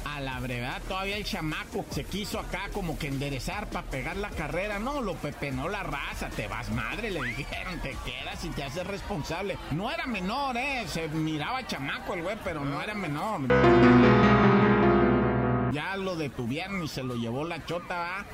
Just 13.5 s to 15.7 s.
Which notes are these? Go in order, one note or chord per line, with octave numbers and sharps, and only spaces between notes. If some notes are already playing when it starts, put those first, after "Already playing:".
Already playing: C2 B4
B2 F4
B2 B3
B2 G#3
C2 G#3
C2 G3
C2 G#3
C2 F4
B2
B2
B2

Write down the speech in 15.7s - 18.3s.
Ya lo detuvieron y se lo llevó la chota, ¿va?